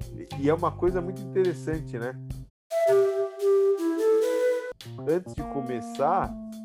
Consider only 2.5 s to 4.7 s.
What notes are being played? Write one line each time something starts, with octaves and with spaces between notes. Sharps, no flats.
E5
G4
G4
E4
A4
B4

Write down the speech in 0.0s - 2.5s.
E é uma coisa muito interessante né?